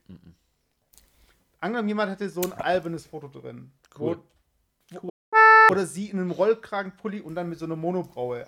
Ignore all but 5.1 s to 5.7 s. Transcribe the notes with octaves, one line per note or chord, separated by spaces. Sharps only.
A4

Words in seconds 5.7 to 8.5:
Oder sie in einem Rollkragenpulli und dann mit so einer Monobraue.